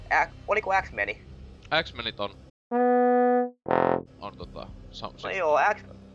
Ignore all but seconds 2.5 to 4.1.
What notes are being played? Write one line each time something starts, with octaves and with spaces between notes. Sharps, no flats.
B3
F1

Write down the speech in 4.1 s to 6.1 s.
on tota... Sa- No joo, X,